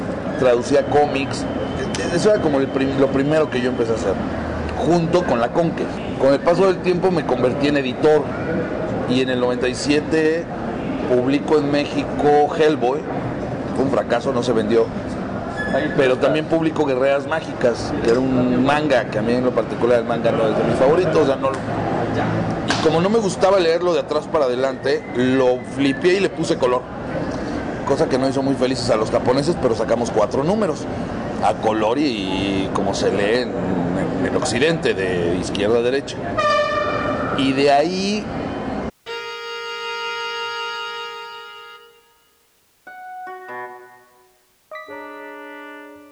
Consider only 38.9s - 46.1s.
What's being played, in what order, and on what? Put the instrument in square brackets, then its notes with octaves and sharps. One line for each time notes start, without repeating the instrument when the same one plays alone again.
[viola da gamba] G#4 A#4
[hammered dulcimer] F#5
F#4
B2
[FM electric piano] D#5 D6 B6
[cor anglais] D4 [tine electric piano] G#4 C#5 A#5